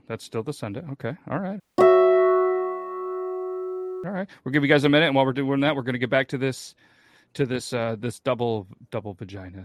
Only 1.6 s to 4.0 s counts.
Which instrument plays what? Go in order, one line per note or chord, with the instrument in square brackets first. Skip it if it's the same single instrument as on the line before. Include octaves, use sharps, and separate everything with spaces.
[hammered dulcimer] F#4 E5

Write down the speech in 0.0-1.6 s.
That's still the Sunday. Okay. All right.